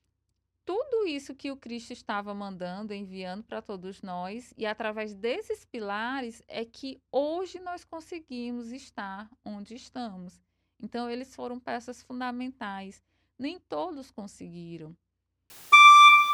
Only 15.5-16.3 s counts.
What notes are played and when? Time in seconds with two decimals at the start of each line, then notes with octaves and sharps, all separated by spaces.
15.73 D6